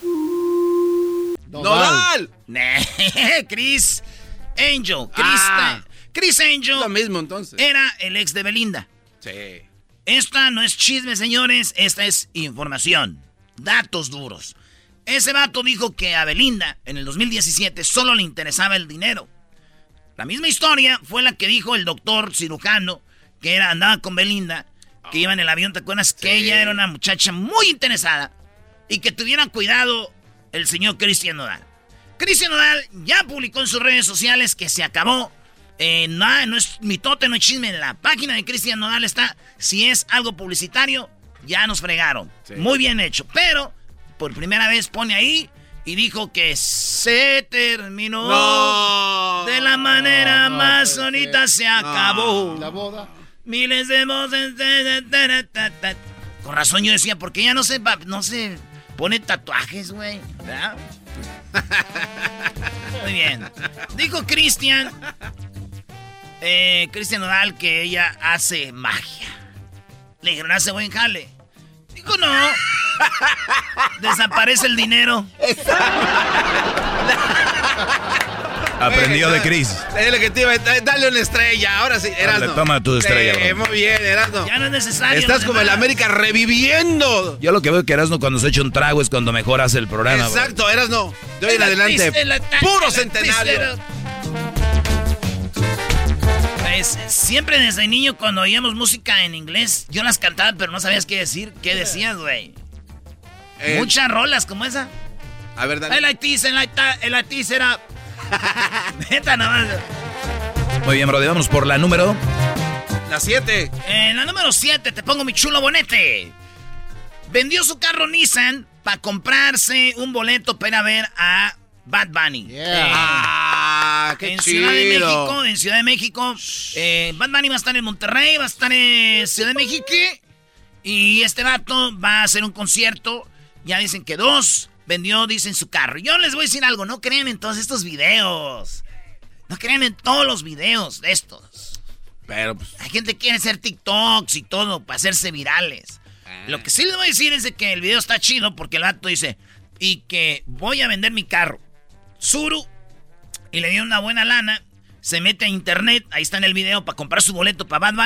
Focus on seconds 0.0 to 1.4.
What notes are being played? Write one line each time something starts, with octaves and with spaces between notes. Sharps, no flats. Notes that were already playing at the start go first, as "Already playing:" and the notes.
F4
D#4
F4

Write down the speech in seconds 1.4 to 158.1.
¡Nodal! Chris Angel. Chris, Ah. Chris Angel Lo mismo entonces. era el ex de Belinda. Sí. Esta no es chisme, señores, esta es información. Datos duros. Ese vato dijo que a Belinda en el 2017 solo le interesaba el dinero. La misma historia fue la que dijo el doctor cirujano que era, andaba con Belinda, que iba en el avión, ¿te acuerdas? Que ella era una muchacha muy interesada y que tuvieran cuidado el señor Cristian Nodal. Cristian Nodal ya publicó en sus redes sociales que se acabó. Eh, no, no es mitote, no es chisme. En la página de Cristian Nodal está. Si es algo publicitario, ya nos fregaron. Muy bien hecho. Pero, por primera vez pone ahí y dijo que se terminó. No. De la manera más bonita se acabó. La boda. Miles de voces. Con razón yo decía, porque ella no se, va- no se pone tatuajes, güey. ¿verdad? Muy bien. Dijo Cristian, eh, Cristian Nodal, que ella hace magia. Le dijeron, hace buen jale. Dijo, no. Desaparece el dinero. Aprendió de Chris. Es lo que te iba a- Dale una estrella. Ahora sí, Erasno. toma tu estrella, Sí, bro. muy bien, Erasno. Ya no es necesario. Estás como el. América reviviendo. Yo lo que veo que Erasmo cuando se echa un trago es cuando mejor hace el programa. bro. Exacto, Erasno. De hoy en La adelante. Puro centenario. Pues siempre desde niño cuando oíamos música en inglés, yo las cantaba, pero no sabías qué decir. ¿Qué decías, güey? Eh, Muchas rolas como esa. A ver, dale. El IT, el IT, el IT será. Neta, nada más. Muy bien, Brody. Vamos por la número. La 7. En la número 7 te pongo mi chulo bonete. Vendió su carro Nissan para comprarse un boleto para ver a Bad Bunny. Yeah. Ah, qué en chido. Ciudad de México, en Ciudad de México, eh, Bad Bunny va a estar en Monterrey, va a estar en Ciudad de México. Y este vato va a hacer un concierto. Ya dicen que dos vendió, dicen su carro. Yo les voy a decir algo, no crean en todos estos videos. No crean en todos los videos de estos. Pero pues. Hay gente que quiere hacer TikToks y todo para hacerse virales. Lo que sí les voy a decir es de que el video está chido porque el vato dice, y que voy a vender mi carro. Suru, y le dio una buena lana, se mete a internet, ahí está en el video, para comprar su boleto para Bad